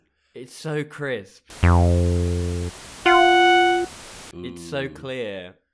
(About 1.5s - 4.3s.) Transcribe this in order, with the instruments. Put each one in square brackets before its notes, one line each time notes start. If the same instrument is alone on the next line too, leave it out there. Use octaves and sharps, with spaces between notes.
[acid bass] F2
[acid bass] F4 [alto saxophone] F#5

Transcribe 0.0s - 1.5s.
It's so crisp.